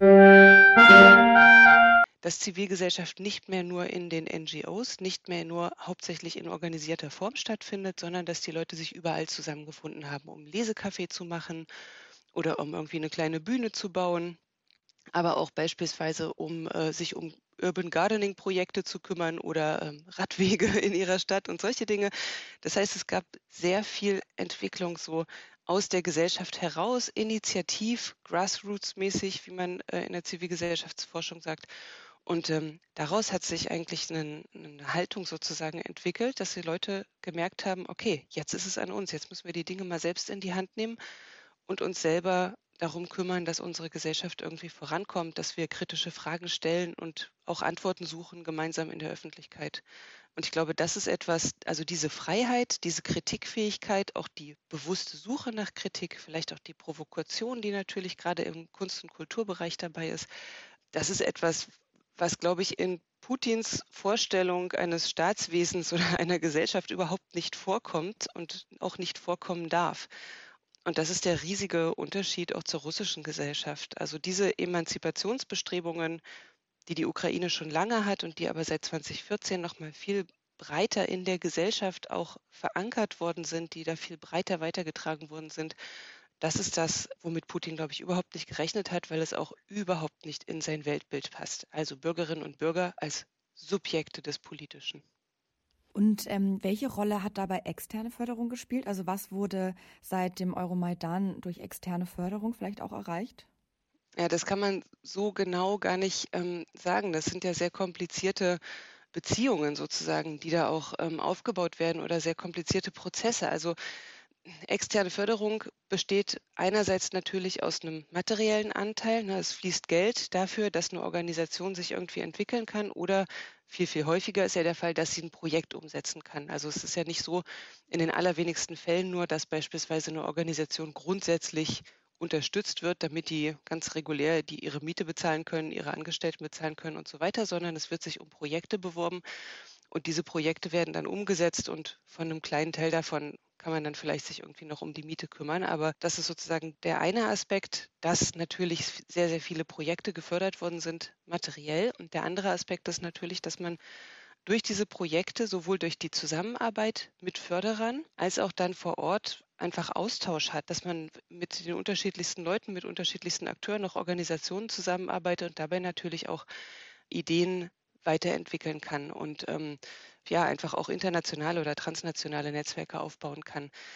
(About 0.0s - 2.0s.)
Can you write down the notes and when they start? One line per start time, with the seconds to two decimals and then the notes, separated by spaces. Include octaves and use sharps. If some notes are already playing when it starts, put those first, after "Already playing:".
Already playing: G3
0.17 G5
0.76 A#3 F5
0.89 G3
1.00 A#3
1.06 F5
1.36 G5
1.66 F5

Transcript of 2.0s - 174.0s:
dass Zivilgesellschaft nicht mehr nur in den NGOs, nicht mehr nur hauptsächlich in organisierter Form stattfindet, sondern dass die Leute sich überall zusammengefunden haben, um Lesekaffee zu machen oder um irgendwie eine kleine Bühne zu bauen, aber auch beispielsweise um äh, sich um Urban Gardening Projekte zu kümmern oder ähm, Radwege in ihrer Stadt und solche Dinge. Das heißt, es gab sehr viel Entwicklung so aus der Gesellschaft heraus, initiativ, grassroots-mäßig, wie man äh, in der Zivilgesellschaftsforschung sagt. Und ähm, daraus hat sich eigentlich eine, eine Haltung sozusagen entwickelt, dass die Leute gemerkt haben, okay, jetzt ist es an uns, jetzt müssen wir die Dinge mal selbst in die Hand nehmen und uns selber darum kümmern, dass unsere Gesellschaft irgendwie vorankommt, dass wir kritische Fragen stellen und auch Antworten suchen gemeinsam in der Öffentlichkeit. Und ich glaube, das ist etwas, also diese Freiheit, diese Kritikfähigkeit, auch die bewusste Suche nach Kritik, vielleicht auch die Provokation, die natürlich gerade im Kunst- und Kulturbereich dabei ist, das ist etwas, was, glaube ich, in Putins Vorstellung eines Staatswesens oder einer Gesellschaft überhaupt nicht vorkommt und auch nicht vorkommen darf. Und das ist der riesige Unterschied auch zur russischen Gesellschaft. Also diese Emanzipationsbestrebungen, die die Ukraine schon lange hat und die aber seit 2014 noch mal viel breiter in der Gesellschaft auch verankert worden sind, die da viel breiter weitergetragen worden sind. Das ist das, womit Putin, glaube ich, überhaupt nicht gerechnet hat, weil es auch überhaupt nicht in sein Weltbild passt. Also Bürgerinnen und Bürger als Subjekte des Politischen. Und ähm, welche Rolle hat dabei externe Förderung gespielt? Also was wurde seit dem Euromaidan durch externe Förderung vielleicht auch erreicht? Ja, das kann man so genau gar nicht ähm, sagen. Das sind ja sehr komplizierte Beziehungen sozusagen, die da auch ähm, aufgebaut werden oder sehr komplizierte Prozesse. Also externe Förderung besteht einerseits natürlich aus einem materiellen Anteil. Ne, es fließt Geld dafür, dass eine Organisation sich irgendwie entwickeln kann oder viel, viel häufiger ist ja der Fall, dass sie ein Projekt umsetzen kann. Also es ist ja nicht so in den allerwenigsten Fällen nur, dass beispielsweise eine Organisation grundsätzlich unterstützt wird, damit die ganz regulär die ihre Miete bezahlen können, ihre Angestellten bezahlen können und so weiter, sondern es wird sich um Projekte beworben und diese Projekte werden dann umgesetzt und von einem kleinen Teil davon kann man dann vielleicht sich irgendwie noch um die Miete kümmern. Aber das ist sozusagen der eine Aspekt, dass natürlich sehr, sehr viele Projekte gefördert worden sind, materiell. Und der andere Aspekt ist natürlich, dass man durch diese Projekte sowohl durch die Zusammenarbeit mit Förderern als auch dann vor Ort einfach Austausch hat, dass man mit den unterschiedlichsten Leuten, mit unterschiedlichsten Akteuren, auch Organisationen zusammenarbeitet und dabei natürlich auch Ideen weiterentwickeln kann und ähm, ja einfach auch internationale oder transnationale Netzwerke aufbauen kann.